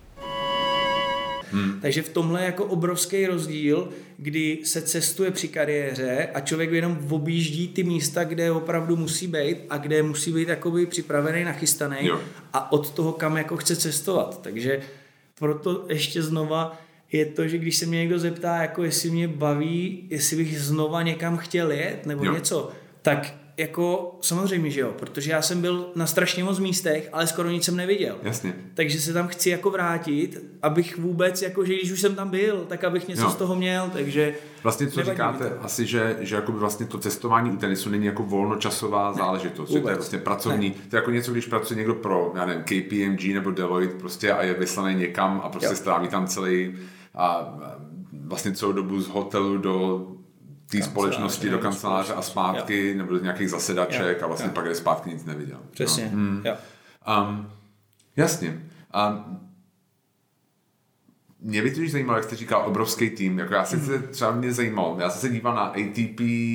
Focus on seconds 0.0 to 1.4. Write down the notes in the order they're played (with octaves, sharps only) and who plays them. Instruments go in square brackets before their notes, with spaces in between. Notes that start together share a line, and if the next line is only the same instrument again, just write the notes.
[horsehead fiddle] C#5 B5